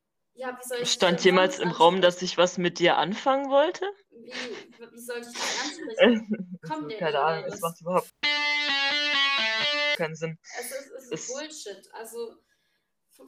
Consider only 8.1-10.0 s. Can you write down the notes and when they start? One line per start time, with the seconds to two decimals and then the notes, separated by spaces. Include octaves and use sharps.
8.24 D4
8.69 C#4
8.91 D4
9.15 C#4
9.38 A3
9.60 D4